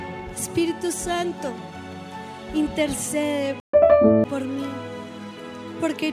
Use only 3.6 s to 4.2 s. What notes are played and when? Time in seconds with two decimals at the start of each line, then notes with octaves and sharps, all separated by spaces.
3.73 D5
3.82 E5
3.90 D5
4.01 A2 A3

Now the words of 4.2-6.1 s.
por mí, porque